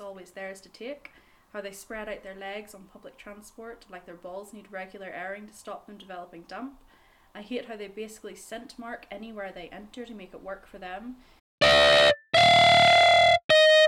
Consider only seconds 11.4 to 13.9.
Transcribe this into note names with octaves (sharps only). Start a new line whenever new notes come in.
D5 E5
E5 F5
D#5